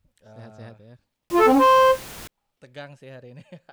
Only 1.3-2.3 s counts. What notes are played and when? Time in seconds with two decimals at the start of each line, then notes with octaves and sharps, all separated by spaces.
1.33 F4
1.40 A4
1.46 C4
1.53 C#4
1.59 C5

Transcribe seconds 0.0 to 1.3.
Eh, Sehat-sehat ya.